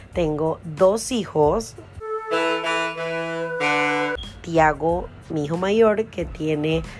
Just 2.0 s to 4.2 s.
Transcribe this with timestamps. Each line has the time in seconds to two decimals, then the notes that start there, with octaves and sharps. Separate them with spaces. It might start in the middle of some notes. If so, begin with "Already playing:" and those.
Already playing: A4
2.31 E3
2.64 E3
2.96 E3 B4
3.60 D3